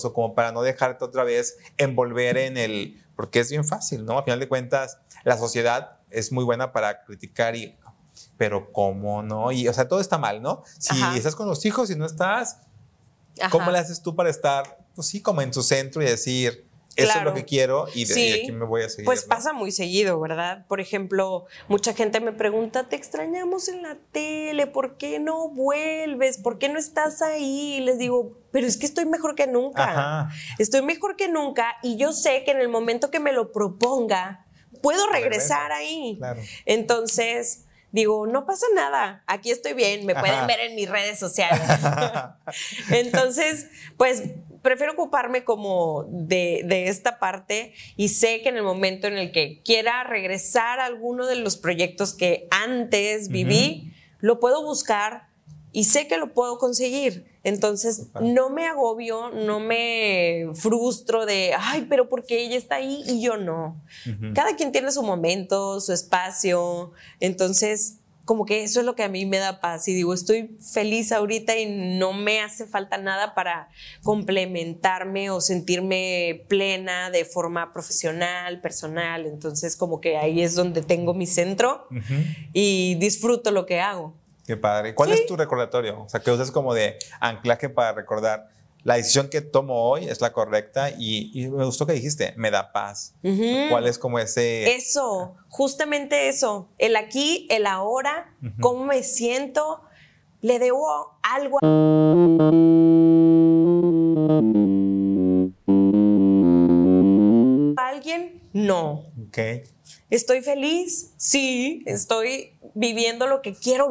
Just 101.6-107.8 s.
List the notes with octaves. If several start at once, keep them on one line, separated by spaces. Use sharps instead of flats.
D#3
F3
E3
D#3
E3
F3
F3
E3
D#3
D#3
A2
G#2
G2
F#2
G2
G#2
G2
F2
F2
F#2
G2
G#2
A#2
C3
D3